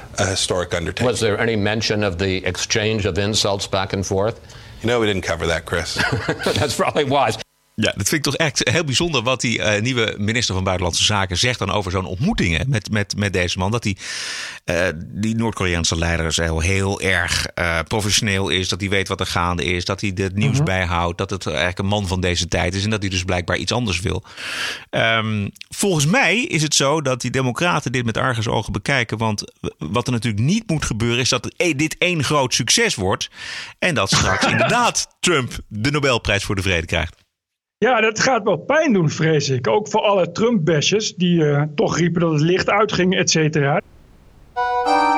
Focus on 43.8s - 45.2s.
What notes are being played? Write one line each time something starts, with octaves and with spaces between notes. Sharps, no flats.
B4 F#5
D4 D#4 G5 E6